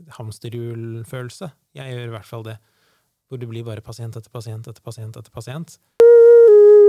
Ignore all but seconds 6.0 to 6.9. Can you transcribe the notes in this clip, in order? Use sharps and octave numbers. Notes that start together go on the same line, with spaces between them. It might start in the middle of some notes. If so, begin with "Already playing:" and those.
Already playing: A#4
G#4